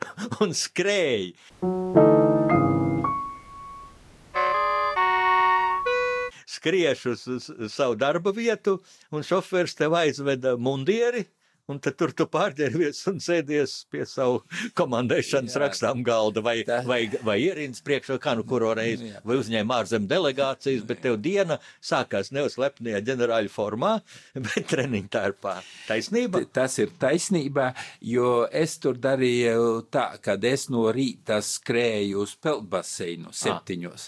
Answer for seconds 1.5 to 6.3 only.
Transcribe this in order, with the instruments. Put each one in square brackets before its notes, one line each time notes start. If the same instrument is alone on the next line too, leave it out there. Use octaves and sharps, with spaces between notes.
[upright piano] F#3
D3 E3 A3 D#4 A4
G#1 C#3 E3 F5 D#6 C7
C#6
[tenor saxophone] F#3 [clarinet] D5 [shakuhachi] C6
[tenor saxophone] G#4
[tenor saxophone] F#4 [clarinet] A#5 [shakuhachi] C#6
[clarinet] B4